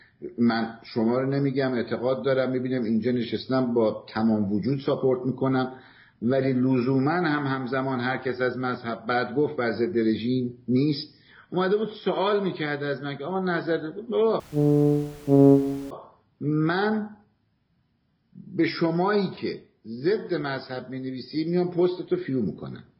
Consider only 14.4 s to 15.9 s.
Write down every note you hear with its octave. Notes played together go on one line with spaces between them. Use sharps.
D3
C#3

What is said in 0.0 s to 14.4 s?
من شما رو نمیگم اعتقاد دارم می‌بینم اینجا نشستم با تمام وجود support می‌کنم. ولی لزوما هم همزمان هر کس از مذهب بد گفت بر ضد رژیم نیست. اومده بود سوال می‌کرد از من که آقا نظر